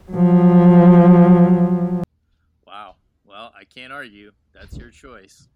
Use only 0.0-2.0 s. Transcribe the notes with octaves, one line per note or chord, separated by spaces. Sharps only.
F3 F#3